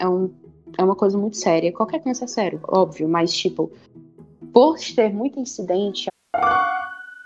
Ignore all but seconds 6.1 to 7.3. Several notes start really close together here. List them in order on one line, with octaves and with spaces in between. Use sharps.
F5 F#5 D6 F#6 C#6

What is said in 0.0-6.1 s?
é, um, é uma coisa muito séria. Qualquer câncer é sério, óbvio, mas, tipo, por ser muito incidente,